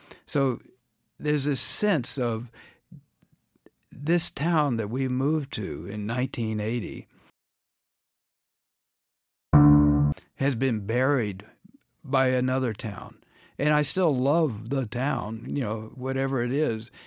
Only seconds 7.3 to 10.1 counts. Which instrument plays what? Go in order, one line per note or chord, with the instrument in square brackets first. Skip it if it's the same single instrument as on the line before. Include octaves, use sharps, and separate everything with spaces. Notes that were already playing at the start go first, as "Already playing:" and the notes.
[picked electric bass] D2 D3